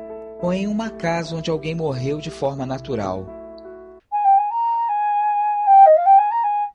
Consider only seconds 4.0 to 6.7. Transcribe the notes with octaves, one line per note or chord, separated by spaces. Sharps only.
G#5
G5
G#5
A#5
G#5
G5
D#5
F5
G5
G#5
A#5
G#5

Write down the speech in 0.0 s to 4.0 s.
ou em uma casa onde alguém morreu de forma natural.